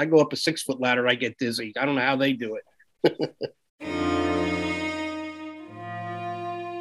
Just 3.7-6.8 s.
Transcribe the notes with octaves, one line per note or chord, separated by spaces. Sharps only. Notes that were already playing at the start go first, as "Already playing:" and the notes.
F2 D3 F3 D#4
A2 F3 F4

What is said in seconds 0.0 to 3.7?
I go up a six foot ladder, I get dizzy. I don't know how they do it.